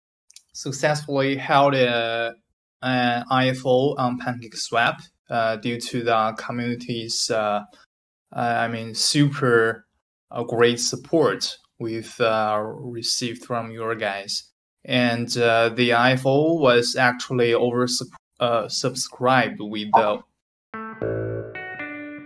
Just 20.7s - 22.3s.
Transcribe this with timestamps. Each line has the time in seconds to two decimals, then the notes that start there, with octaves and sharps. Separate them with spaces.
20.74 A3
21.02 A1
21.55 F#4
21.79 D4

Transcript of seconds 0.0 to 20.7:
successfully held a, an IFO on PancakeSwap uh, due to the community's, uh, I mean, super uh, great support we've received from your guys. And the IFO was actually over subscribed with the